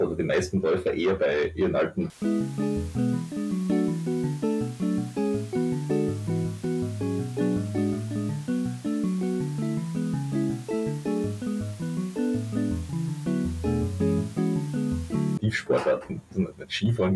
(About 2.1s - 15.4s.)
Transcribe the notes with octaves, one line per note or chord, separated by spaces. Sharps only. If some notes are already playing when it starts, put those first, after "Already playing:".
G#3 B3 E4
C#3
G#3 D4 G#4
E2
B2 G#3 B3
E3
G#3 D4
F#3
A3 D4 F#4
E3
B3 F#4
D3
A3 D4 A4
B2
F#3 A3 D4
B2
G#3 C#4 G#4
A2
E3 B3 F#4
D3
G#3 D4 F#4 A4
G#2
E3 B3 F#4
G#2
E3 B3 F#4
G#2
F#3 C#4 G#4
B2
F#3 B3 D4 G#4
G#2
G#3 D4 F#4
A2
G#3 D4
D3
F#3 B3
B2
A3 D4
F#3
B3 F#4
D3
A3 E4
E3
G#3 B3
C#3
G#3 C#4 E4
B2
A3 E4 A4
D3
F#3 A3 D4 G#4
G#2
G#3 B3
G#2
E3 B3
F#3
B3 D4 A4
A2
G#3 B3 D4
E2
C#3 E3
D3
F#3 B3 E4
E2
B2 A3 D4 G#4
F#2
E3 G#3 C#4 G#4
A2
E3 G#3 C#4 F#4
D3
G#3 B3
E2
D3 F#3 A3 E4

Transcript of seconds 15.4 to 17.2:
Tiefsportarten, nicht Skifahren